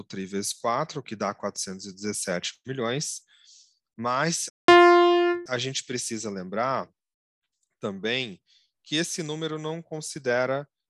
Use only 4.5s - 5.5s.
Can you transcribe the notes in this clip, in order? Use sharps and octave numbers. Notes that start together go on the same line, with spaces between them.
F4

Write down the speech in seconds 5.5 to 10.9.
a gente precisa lembrar também que esse número não considera